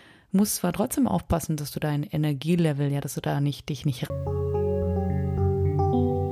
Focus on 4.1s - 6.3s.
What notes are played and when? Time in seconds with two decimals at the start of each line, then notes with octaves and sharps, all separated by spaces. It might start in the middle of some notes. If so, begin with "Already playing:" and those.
Already playing: F2 C#3 C#5
4.26 F2 G#4
4.54 F#3 G#4
4.82 F2
4.96 G4
5.10 C#3
5.37 F#2 G4
5.65 D3
5.79 G4
5.93 B3